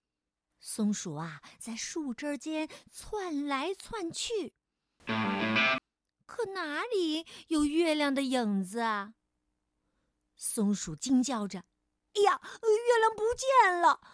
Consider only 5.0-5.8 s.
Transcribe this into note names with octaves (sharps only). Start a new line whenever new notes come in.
A2
G2
A2
C3